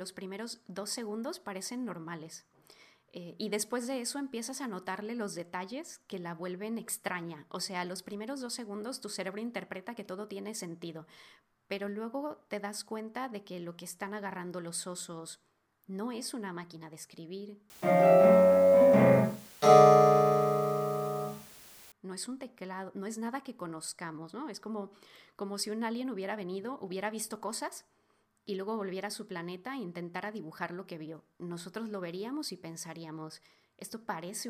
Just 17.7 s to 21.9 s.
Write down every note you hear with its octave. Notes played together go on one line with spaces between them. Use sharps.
D#3 F3 C#4
G4 E5
F#2 A3
C#4
B3 C4
F#2 A2 C3 G#3 A3 C4
D3 G#3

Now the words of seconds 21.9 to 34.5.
no es un teclado, no es nada que conozcamos, ¿no? Es como, como si un alien hubiera venido, hubiera visto cosas y luego volviera a su planeta e intentara dibujar lo que vio. Nosotros lo veríamos y pensaríamos, esto parece